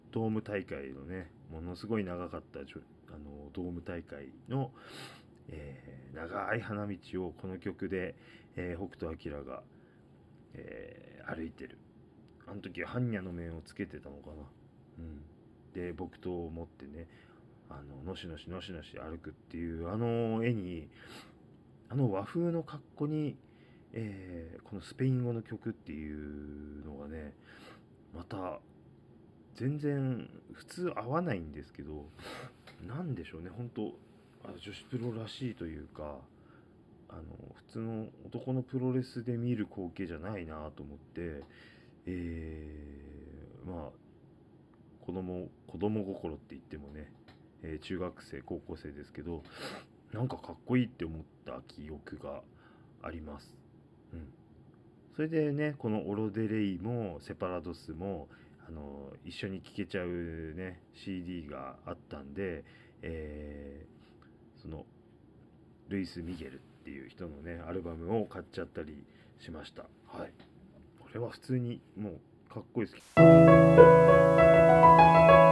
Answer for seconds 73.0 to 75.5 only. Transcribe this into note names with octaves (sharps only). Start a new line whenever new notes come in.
E2 C#3 E3 E5
C#5
B4
C#5
E5
E5
F#5
B5
G#5
E5
C#5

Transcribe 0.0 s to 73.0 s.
ドーム大会のね、ものすごい長かったあのドーム大会の、えー、長い花道をこの曲で、えー、北斗晶が、えー、歩いてる。あの時は般若の面をつけてたのかな。うん。で木刀を持ってねあののしのしのしのし歩くっていうあの絵にあの和風の格好に、えー、このスペイン語の曲っていうのがねまた全然普通合わないんですけど何でしょうね本当あ女子プロらしいというかあの普通の男のプロレスで見る光景じゃないなと思ってえー、まあ子供子供心って言ってもね、えー、中学生高校生ですけどなんかかっこいいって思った記憶があります。うん、それでねこのオロデレイもセパラドスも あの一緒に聴けちゃうね CD があったんで、えー、そのルイス・ミゲルっていう人のねアルバムを買っちゃったりしました。はい、これは普通にもうかっこいいです。